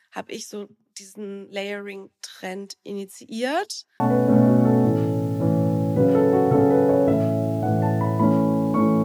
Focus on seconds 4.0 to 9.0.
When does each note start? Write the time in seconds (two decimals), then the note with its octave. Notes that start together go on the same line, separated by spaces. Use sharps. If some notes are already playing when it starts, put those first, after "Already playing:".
Already playing: B2 A3 C#4 F#5 A5 C#6
4.10 B4
4.27 B2 A3 C#4 A4
4.47 F#4
4.65 A4
4.84 A2 E3 C#4
5.40 A2 E3 C#4
5.96 C#3 F#3 C#4 B4
6.15 A4
6.33 F#4
6.51 C#3 F#3 C#4 A4
6.70 B4
6.89 C#5
7.07 A2 E3 C#4 E5
7.62 A2 E3 C#4 F#5
7.82 A5
8.01 B5
8.19 E3 A3 C#4 B5
8.74 E3 A3 C#4 C#6